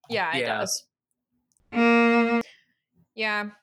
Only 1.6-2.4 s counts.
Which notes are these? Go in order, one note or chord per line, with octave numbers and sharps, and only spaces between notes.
A#3